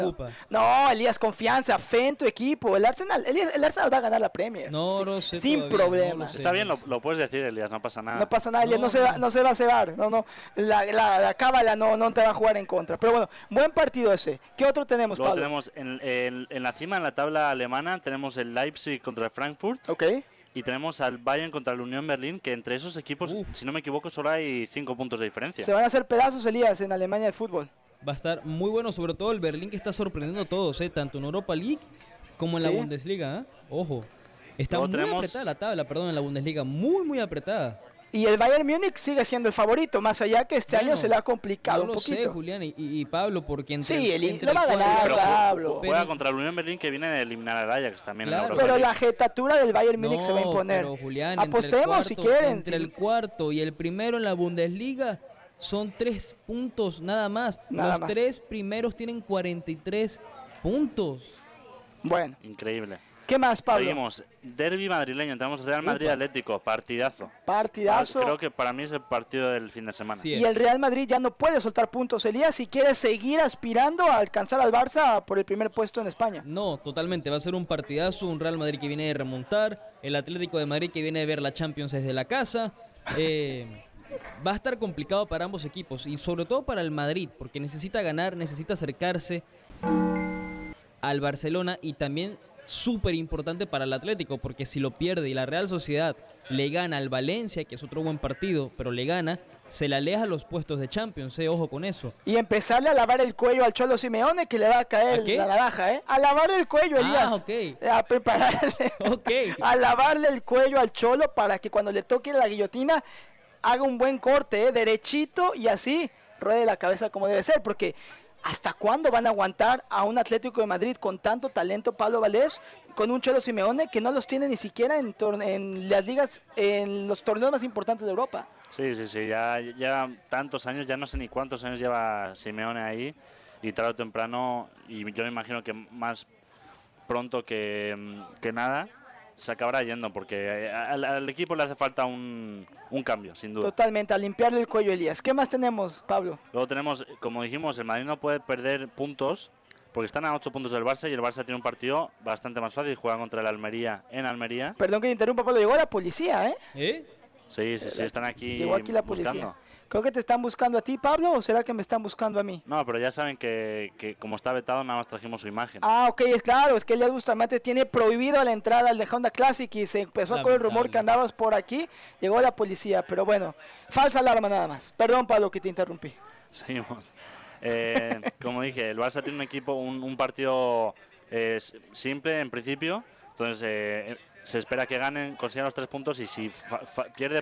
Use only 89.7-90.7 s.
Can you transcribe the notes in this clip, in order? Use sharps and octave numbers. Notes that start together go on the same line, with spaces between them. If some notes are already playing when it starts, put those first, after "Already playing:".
F#3 A3 D#4
C7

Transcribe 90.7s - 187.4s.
al Barcelona. Y también súper importante para el Atlético. Porque si lo pierde y la Real Sociedad le gana al Valencia, que es otro buen partido, pero le gana, se le aleja los puestos de Champions. Eh, ojo con eso. Y empezarle a lavar el cuello al Cholo Simeone que le va a caer la navaja, ¿eh? A lavar el cuello, Ah, Elías. ok. A prepararle. Ok. a lavarle el cuello al Cholo para que cuando le toque la guillotina haga un buen corte, ¿eh? Derechito y así ruede la cabeza como debe ser. Porque ¿hasta cuándo van a aguantar a un Atlético de Madrid con tanto talento, Pablo Valdés, con un Cholo Simeone que no los tiene ni siquiera en, en las ligas, en los torneos más importantes de Europa? Sí, sí, sí. Ya, ya tantos años, ya no sé ni cuántos años lleva Simeone ahí. Y tarde o temprano, y yo me imagino que más pronto que, que nada, se acabará yendo. Porque eh, al, al equipo le hace falta un, un cambio, sin duda. Totalmente, a limpiarle el cuello, Elías. ¿Qué más tenemos, Pablo? Luego tenemos, como dijimos, el Madrid no puede perder puntos porque están a 8 puntos del Barça y el Barça tiene un partido bastante más fácil. Juega contra el Almería en Almería. Perdón que te interrumpa, Pablo. Llegó la policía, ¿eh? ¿Eh? Sí, sí, sí, están aquí Llegó aquí la policía. buscando. Creo que te están buscando a ti, Pablo, o será que me están buscando a mí? No, pero ya saben que, que como está vetado, nada más trajimos su imagen. Ah, ok, es claro, es que Elías Bustamante tiene prohibido la entrada al de Honda Classic y se empezó correr el rumor que andabas por aquí, llegó la policía, pero bueno, falsa alarma nada más. Perdón, Pablo, que te interrumpí. Seguimos. Eh, como dije, el Barça tiene un equipo, un, un partido eh, simple en principio. Entonces eh, se espera que ganen, consigan los tres puntos y si fa- fa- pierde